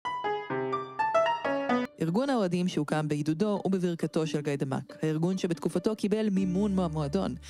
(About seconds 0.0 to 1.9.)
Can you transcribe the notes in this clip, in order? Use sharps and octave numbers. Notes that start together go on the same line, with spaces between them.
B5
G#4
C3
D6
A5
E5
A#5
C#4
B3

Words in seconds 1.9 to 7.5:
ארגון האוהדים שהוקם בעידודו ובברכתו של גיידמק, הארגון שבתקופתו קיבל מימון מהמועדון,